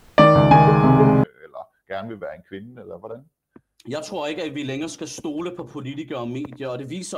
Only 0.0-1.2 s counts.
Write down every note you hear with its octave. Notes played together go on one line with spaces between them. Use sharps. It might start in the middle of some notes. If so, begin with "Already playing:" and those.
D#3 D5
C#2
D#3 G#5
G#3
C3
G#3